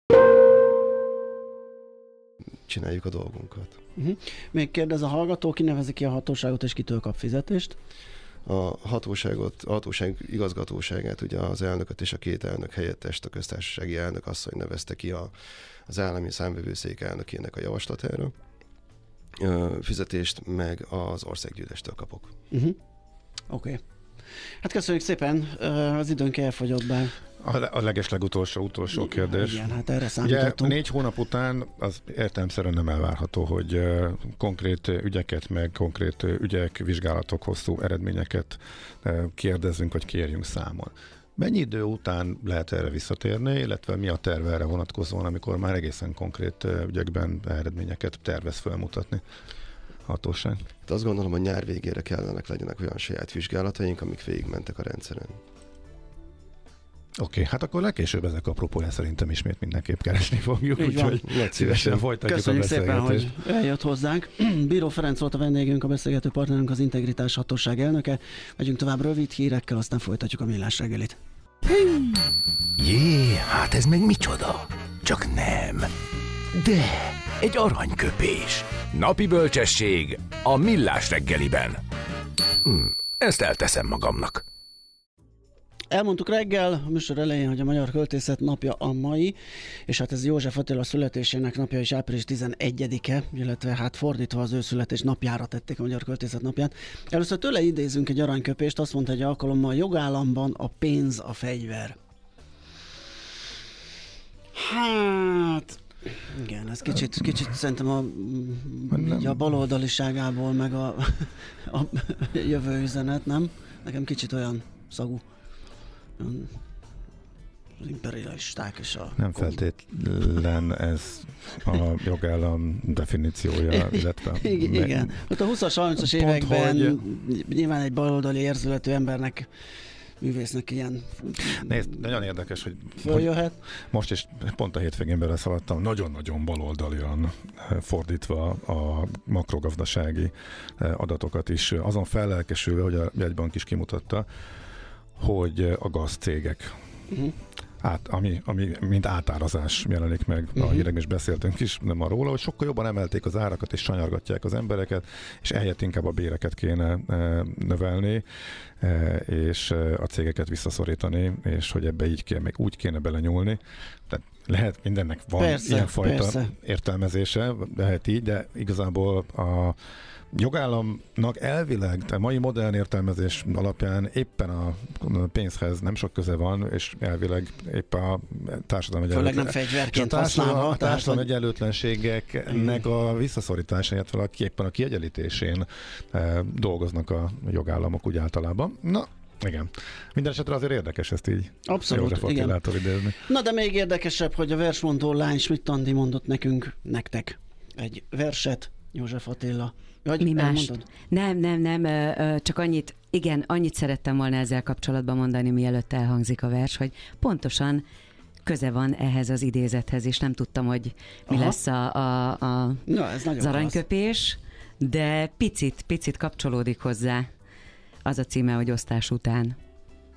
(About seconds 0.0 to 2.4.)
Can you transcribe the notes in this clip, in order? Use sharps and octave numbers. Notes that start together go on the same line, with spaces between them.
A#4 C5